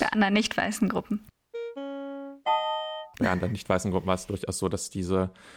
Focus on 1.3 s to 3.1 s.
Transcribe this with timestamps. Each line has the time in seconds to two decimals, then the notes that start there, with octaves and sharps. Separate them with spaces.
1.54 A#4
1.76 C#4
2.46 D#5 F#5 A5 D#6